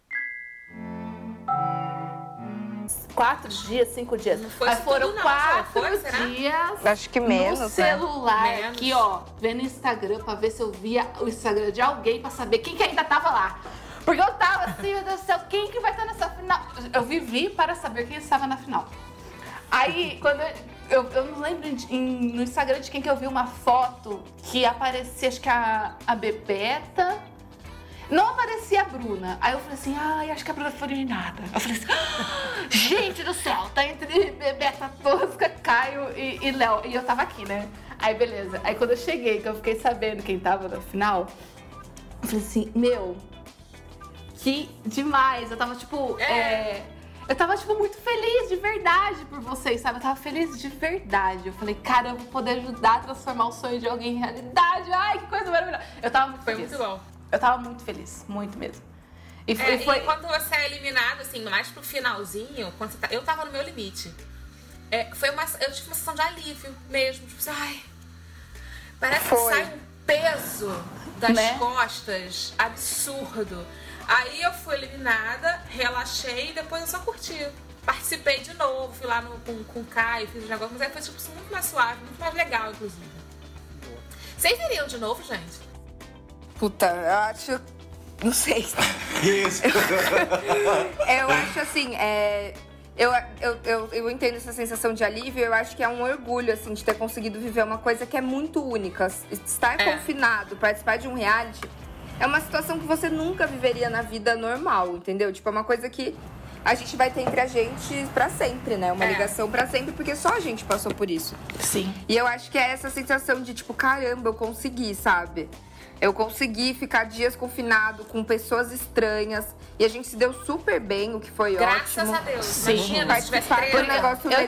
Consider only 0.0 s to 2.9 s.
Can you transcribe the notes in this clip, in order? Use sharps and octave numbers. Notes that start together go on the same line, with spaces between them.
G#6 B6 C7
F2 A3
C#3 E3 F#5 G5 E6
A#2 G#3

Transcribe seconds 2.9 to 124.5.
quatro dias, cinco dias. Não foi mas foram tudo não, quatro foi? Será? dias Acho que menos. no né? celular Menos. aqui, ó, vendo o Instagram pra ver se eu via o Instagram de alguém pra saber quem que ainda tava lá. Porque eu tava assim, meu Deus do céu, quem que vai estar nessa final? Eu vivi para saber quem estava na final. Aí, quando eu, eu, eu não lembro em- no Instagram de quem que eu vi uma foto que aparecia, acho que a, a Bebeta. Não aparecia a Bruna. Aí eu falei assim, ai, acho que a Bruna foi eliminada. Eu falei assim, "Ah, gente do céu, tá entre Bebeta Tosca, Caio e, e Léo. E eu tava aqui, né? Aí beleza. Aí quando eu cheguei, que eu fiquei sabendo quem tava no final, eu falei assim, meu, que demais. Eu tava tipo. É. é, eu tava, tipo, muito feliz de verdade por vocês, sabe? Eu tava feliz de verdade. Eu falei, cara, eu vou poder ajudar a transformar o sonho de alguém em realidade. Ai, que coisa maravilhosa. Eu tava muito Foi feliz. muito bom. Eu tava muito feliz, muito mesmo. E foi. É, e foi- E quando você é eliminado, assim, mais pro finalzinho, quando você tá, eu tava no meu limite. É, foi uma, eu tive uma sensação de alívio mesmo. Tipo assim, ai. Parece Foi. que sai um peso das Né? costas absurdo. Aí eu fui eliminada, relaxei e depois eu só curti. Participei de novo, fui lá no, com, com o Caio, fiz os negócios, mas aí foi tipo, muito mais suave, muito mais legal, inclusive. Vocês iriam de novo, gente? Puta, eu acho. Não sei. Isso. Eu acho assim, é. Eu, eu, eu, eu entendo essa sensação de alívio, eu acho que é um orgulho, assim, de ter conseguido viver uma coisa que é muito única. Estar É. confinado, participar de um reality, é uma situação que você nunca viveria na vida normal, entendeu? Tipo, é uma coisa que a gente vai ter entre a gente pra sempre, né? Uma É. ligação pra sempre, porque só a gente passou por isso. Sim. E eu acho que é essa sensação de, tipo, caramba, eu consegui, sabe? Eu consegui ficar dias confinado com pessoas estranhas. E a gente se deu super bem, o que foi Graças ótimo. a Deus. Sim. Imagina se tivesse do treta. negócio Eu legal.